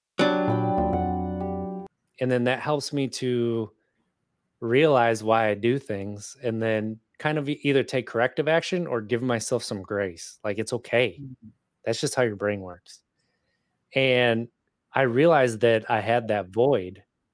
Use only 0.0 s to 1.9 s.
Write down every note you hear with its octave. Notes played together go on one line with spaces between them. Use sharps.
F#3 G3 D4
A#2 D5 G5 B5
D#2 F3
F2 F#5
G4